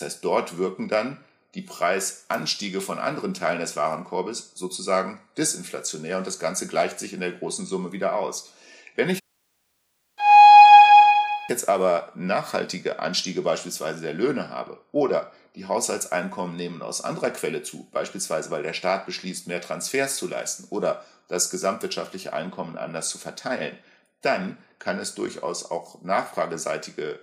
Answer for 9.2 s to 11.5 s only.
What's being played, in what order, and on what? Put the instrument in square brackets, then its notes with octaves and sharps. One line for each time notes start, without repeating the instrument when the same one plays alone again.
[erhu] G#5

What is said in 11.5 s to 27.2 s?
jetzt aber nachhaltige Anstiege beispielsweise der Löhne habe oder die Haushaltseinkommen nehmen aus anderer Quelle zu, beispielsweise weil der Staat beschließt, mehr Transfers zu leisten oder das gesamtwirtschaftliche Einkommen anders zu verteilen, dann kann es durchaus auch nachfrageseitige